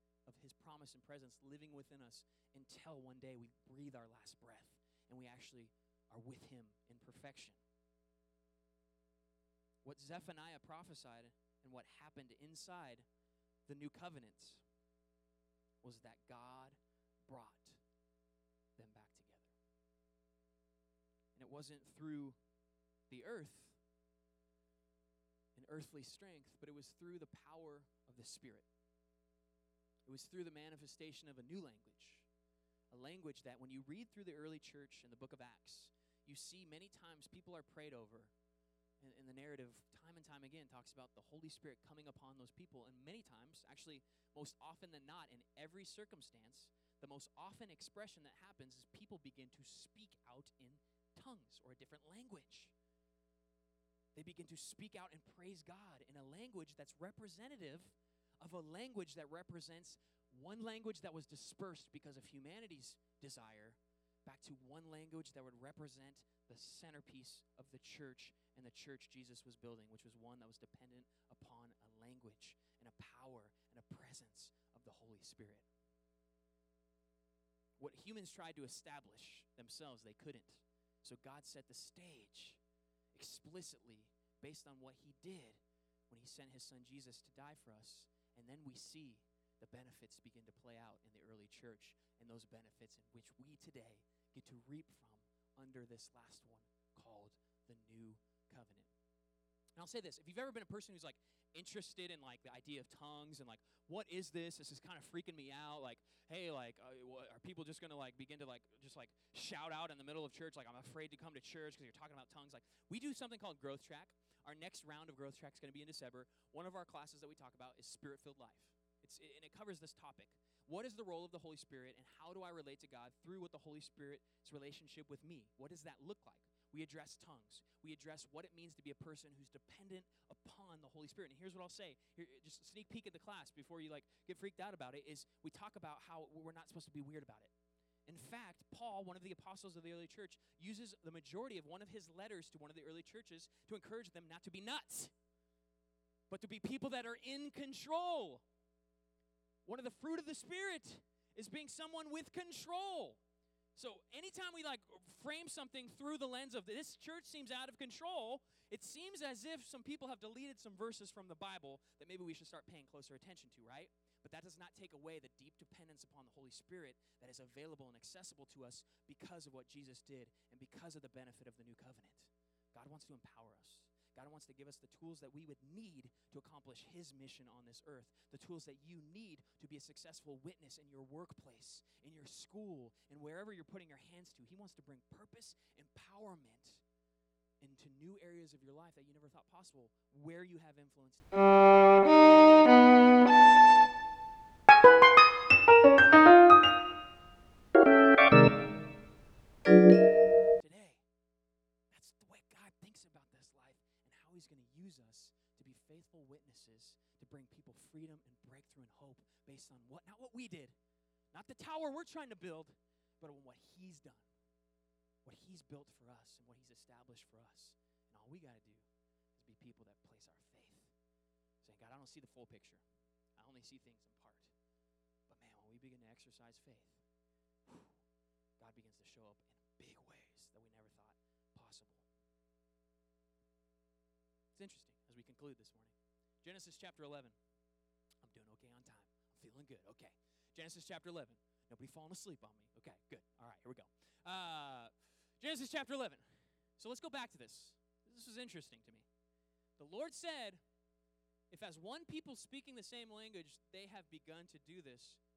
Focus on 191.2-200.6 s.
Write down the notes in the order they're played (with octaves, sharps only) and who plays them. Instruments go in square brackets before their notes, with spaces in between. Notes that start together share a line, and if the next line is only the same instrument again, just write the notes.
[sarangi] G3
D#4
B3
A5
[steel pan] G#5
B4
C6
D#6
[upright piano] E7
A#4
C#4
G6
D#4
F4
D#6
F7
[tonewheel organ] E4 F#4 G4 A#4 C#5 F5
C#4 A4 E5 G5
D5 E5 F5 G5 C#6 D6
C3 D#3 G#3 A#4 D5 E6
[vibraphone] F#3 D4 F4 G#4 B4 D5
A#4 D#5 E5